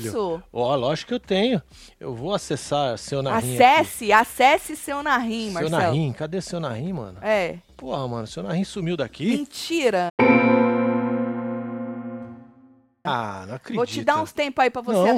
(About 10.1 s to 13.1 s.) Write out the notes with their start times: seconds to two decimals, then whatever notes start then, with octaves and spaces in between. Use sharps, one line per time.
10.19 A#2 B3 C4 A5 B5 D7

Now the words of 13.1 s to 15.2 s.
Ah, não acredito. Vou te dar uns tempos aí pra você Não.